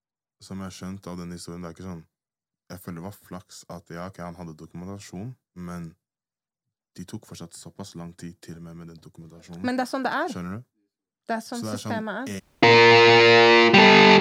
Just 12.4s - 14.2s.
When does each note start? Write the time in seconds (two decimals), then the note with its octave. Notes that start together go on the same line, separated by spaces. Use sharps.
12.63 F4 A#4
13.74 G3 A4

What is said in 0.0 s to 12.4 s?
som jeg har skjønt av den historien, det er ikke sånn Jeg føler det var flaks at ja, okay, han hadde dokumentasjon, men de tok fortsatt såpass lang tid til og med med den dokumentasjonen. Men det er sånn det er. Skjønner du? Det er sånn så det er sånn, systemet er.